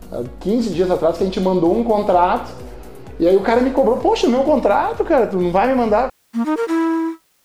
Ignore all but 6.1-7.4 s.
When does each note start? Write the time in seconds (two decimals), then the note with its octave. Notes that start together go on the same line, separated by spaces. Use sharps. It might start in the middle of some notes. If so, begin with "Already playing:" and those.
6.34 A#3
6.45 D#4
6.57 A#4
6.68 E4